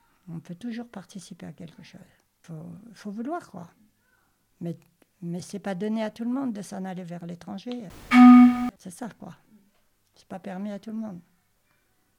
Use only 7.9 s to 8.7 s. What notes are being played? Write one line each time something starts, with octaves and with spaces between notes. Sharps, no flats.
B3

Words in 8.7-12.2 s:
C'est ça, quoi. C'est pas permis à tout le monde.